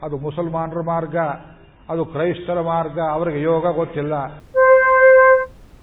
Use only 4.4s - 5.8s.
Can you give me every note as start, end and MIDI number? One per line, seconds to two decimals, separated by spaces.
4.56 5.42 72